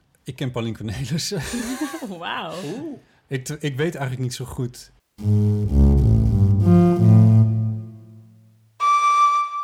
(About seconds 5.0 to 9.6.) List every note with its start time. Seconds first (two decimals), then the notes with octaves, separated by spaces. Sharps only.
5.21 G#2
5.70 C#2
6.00 A1
6.32 G2
6.63 F3
7.02 A2
8.81 D6